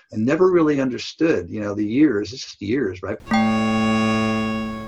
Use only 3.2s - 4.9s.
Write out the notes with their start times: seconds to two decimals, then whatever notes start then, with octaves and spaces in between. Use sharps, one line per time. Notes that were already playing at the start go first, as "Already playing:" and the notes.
3.31 A2 A3 C#5 G5